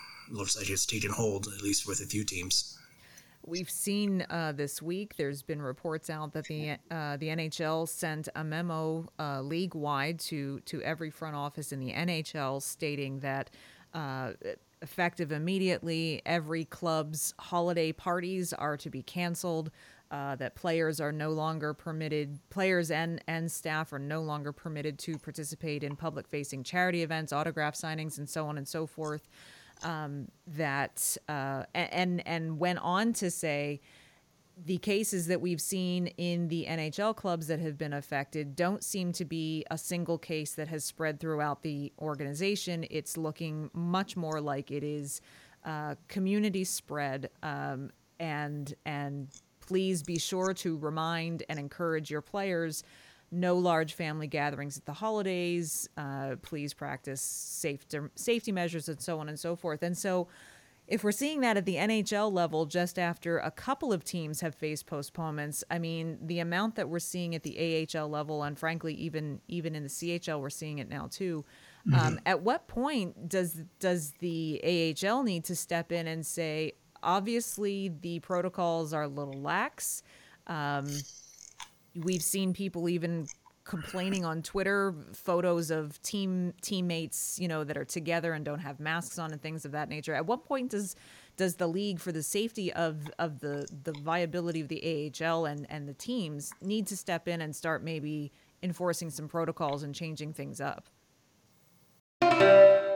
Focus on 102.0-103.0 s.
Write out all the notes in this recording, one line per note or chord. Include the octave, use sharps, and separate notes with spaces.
F4
E4
G3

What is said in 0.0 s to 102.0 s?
looks like it's taken hold, at least with a few teams. We've seen uh, this week. There's been reports out that the uh, the NHL sent a memo uh, league wide to to every front office in the NHL stating that uh, effective immediately. Every club's holiday parties are to be canceled. Uh, that players are no longer permitted, players and, and staff are no longer permitted to participate in public facing charity events, autograph signings, and so on and so forth. Um, that uh, and and went on to say the cases that we've seen in the NHL clubs that have been affected don't seem to be a single case that has spread throughout the organization. It's looking much more like it is uh, community spread. Um, and and please be sure to remind and encourage your players. No large family gatherings at the holidays. Uh, please practice safe safety measures and so on and so forth. And so if we're seeing that at the NHL level just after a couple of teams have faced postponements, I mean, the amount that we're seeing at the AHL level and frankly even even in the CHL we're seeing it now too. Mm-hmm. Um, at what point does does the AHL need to step in and say obviously the protocols are a little lax? Um, we've seen people even complaining on Twitter photos of team teammates, you know, that are together and don't have masks on and things of that nature. At what point does does the league, for the safety of of the the viability of the AHL and and the teams, need to step in and start maybe enforcing some protocols and changing things up?